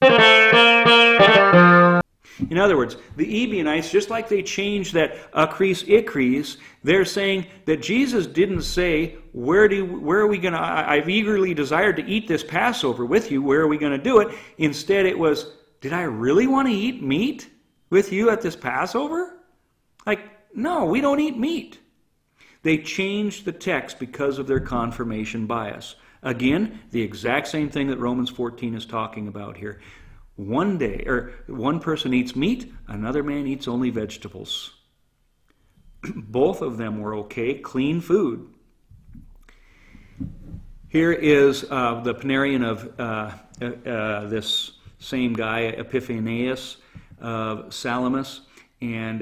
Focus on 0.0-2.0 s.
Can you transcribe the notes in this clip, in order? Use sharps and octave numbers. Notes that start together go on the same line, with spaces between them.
C4
A#3
A3
A#3
A#3
G3
A3
G3
F3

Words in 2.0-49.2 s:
In other words, the Ebionites, just like they changed that akris ikris, they're saying that Jesus didn't say, where, do, where are we going to, I've eagerly desired to eat this Passover with you, where are we going to do it? Instead, it was, did I really want to eat meat? with you at this Passover? Like, no, we don't eat meat. They changed the text because of their confirmation bias. Again, the exact same thing that Romans 14 is talking about here. One day, or one person eats meat, another man eats only vegetables. Both of them were okay, clean food. Here is uh, the Panarion of uh, uh, uh, this same guy, Epiphanius of Salamis. And